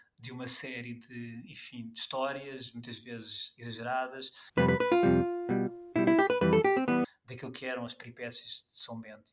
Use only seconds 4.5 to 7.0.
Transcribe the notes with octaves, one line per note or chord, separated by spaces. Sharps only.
F2 C3 G3 B4
B4
B4
F4
F2 C3 G3
B2 G3
B2 G3 E4
E4
G4
B4
F2 E3 G3 B4
A4
G4
C4
E3 G3 B3